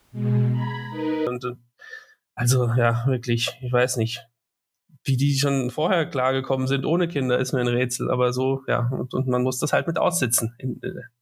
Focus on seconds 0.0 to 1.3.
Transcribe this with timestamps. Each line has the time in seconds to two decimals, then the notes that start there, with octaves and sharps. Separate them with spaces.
0.12 B2 G#3
0.50 A#5 B5 G#6
0.89 D#4 A#4 B4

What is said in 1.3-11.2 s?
Und also ja, wirklich, ich weiß nicht wie die schon vorher klargekommen sind ohne Kinder, ist mir ein Rätsel. Aber so, ja, und, und man muss das halt mit aussitzen, in, äh,